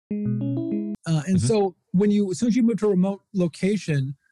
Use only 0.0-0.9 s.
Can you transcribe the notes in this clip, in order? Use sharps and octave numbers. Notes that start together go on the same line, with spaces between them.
G#3
B2
C#4
E4
G#3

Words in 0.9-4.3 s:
Uh, and mm-hmm. so when you, as soon as you move to a remote location